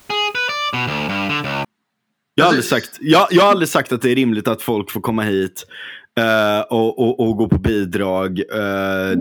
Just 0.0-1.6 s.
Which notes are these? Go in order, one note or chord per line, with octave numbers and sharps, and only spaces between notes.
G#4
B4
D5
B2
D2
G2
D3
C#2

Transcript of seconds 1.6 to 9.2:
Jag har, aldrig sagt, jag, jag har aldrig sagt att det är rimligt att folk får komma hit eh, och, och, och gå på bidrag uh, direkt.